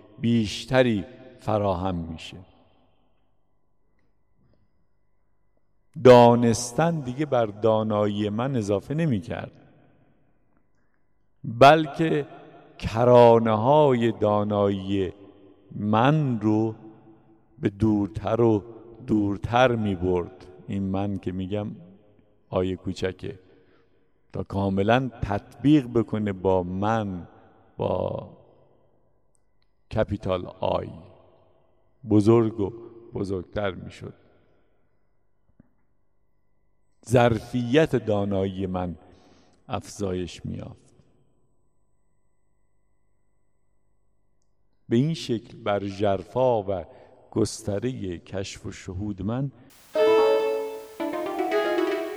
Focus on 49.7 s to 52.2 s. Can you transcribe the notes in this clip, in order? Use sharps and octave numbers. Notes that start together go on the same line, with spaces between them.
D#4 A4
E4
C#4 D#4
D4 E4
D#4 F4
F4 G4
E4 F#4
E4 F#4 G#4
D#4 F4
E4 F#4
G4
E4 F#4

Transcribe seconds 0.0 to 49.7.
بیشتری فراهم میشه. دانستن دیگه بر دانایی من اضافه نمی کرد بلکه کرانه های دانایی من رو به دورتر و دورتر می برد. این من که میگم آیه کوچکه. تا کاملا تطبیق بکنه با من با کپیتال آی. بزرگ و بزرگتر می‌شد ظرفیت دانایی من افزایش میافت به این شکل بر جرفا و گستره کشف و شهود من